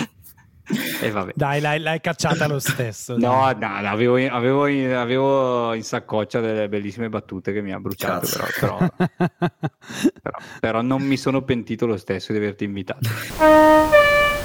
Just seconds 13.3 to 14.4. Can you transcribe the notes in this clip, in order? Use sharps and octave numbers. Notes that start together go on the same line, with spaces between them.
D#4
D5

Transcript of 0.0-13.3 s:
eh, Dai, l'hai, l'hai, cacciata lo stesso. no, no, avevo, avevo, in, avevo, in, saccoccia delle bellissime battute che mi ha bruciato, però, però, però, però, non mi sono pentito lo stesso di averti invitato,